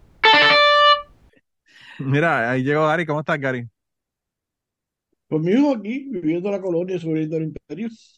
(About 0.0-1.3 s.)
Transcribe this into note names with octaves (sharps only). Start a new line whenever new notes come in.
A4
D4
A4
D5